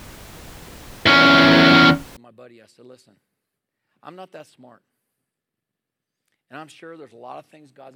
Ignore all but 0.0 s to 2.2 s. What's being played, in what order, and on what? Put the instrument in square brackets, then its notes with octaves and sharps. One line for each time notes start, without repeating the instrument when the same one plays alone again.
[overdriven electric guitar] E2 C#4